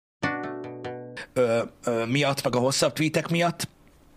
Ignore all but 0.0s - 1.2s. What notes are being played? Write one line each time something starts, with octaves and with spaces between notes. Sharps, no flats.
B2 D4 F#4
A3
B2
B2